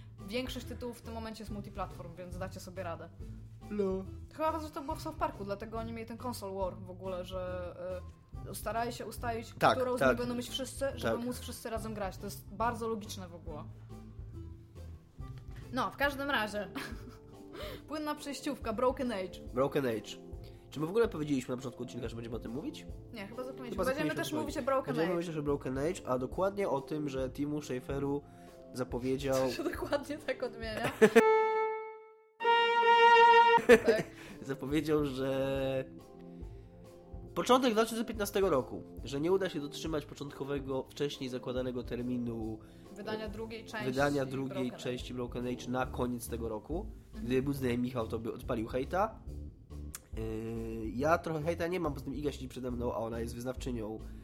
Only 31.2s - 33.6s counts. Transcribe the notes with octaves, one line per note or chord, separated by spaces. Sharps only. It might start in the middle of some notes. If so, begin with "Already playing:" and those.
Already playing: A4
A#4
A#4